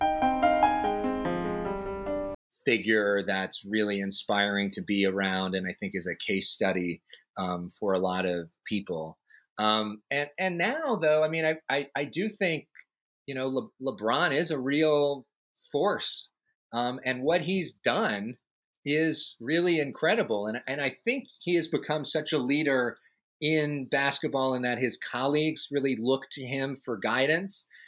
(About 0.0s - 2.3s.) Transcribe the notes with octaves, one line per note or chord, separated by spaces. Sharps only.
D#4 G5
C4 G5
D#4 F5
D#4 G#5
G#3 G5
C4
F3
G#3
G3
G3
D4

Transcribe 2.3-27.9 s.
figure that's really inspiring to be around, and I think is a case study um, for a lot of people. Um, and and now though, I mean, I I, I do think you know Le- LeBron is a real force, um, and what he's done is really incredible. And and I think he has become such a leader in basketball, in that his colleagues really look to him for guidance,